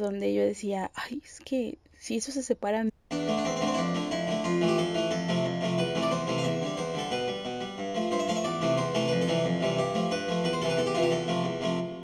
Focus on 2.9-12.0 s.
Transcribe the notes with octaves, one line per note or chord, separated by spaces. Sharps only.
E2 D4
D3 A3
D4
E2 C4
C4
D3 A3
C4
E4
F2 D4
D3 A3
F2 E4
D3 A3
F2 F4
E3 A3
G4
F2 A4
E3 A3
F2 A4
C3 F3 A3
F2
C3 F3 A3
E2 B4
C3 E3 A3
D5
E2 C5
C3 E3 A3
F5
E2 E5
D3 G3
E2 C5
D3 G3 A4
B2 B4
G3
B2
G3
G2
F3 A3
G2 C5
E5
F3 A3 F5
E5
E2 D5
C3 E3 A3
E2 C5
C3 E3 A3 A4
F2 B4
A4
C3 E3 G3
F2
C3 E3 G3
G2 G4
F3 A3
G2 B4
F3 A3
E2 B4
C5
C3 E3 A4
B4
E2 A4
G4
C3 E3 F4
G4
E2 A4
C3 F3 A3
E2
C3 F3 A3